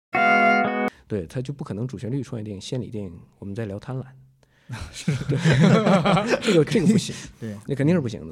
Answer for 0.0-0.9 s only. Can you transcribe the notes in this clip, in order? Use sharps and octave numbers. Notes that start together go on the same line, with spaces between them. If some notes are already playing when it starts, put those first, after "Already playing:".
G#3 B3 F#4 F5
G#3 B3 F#4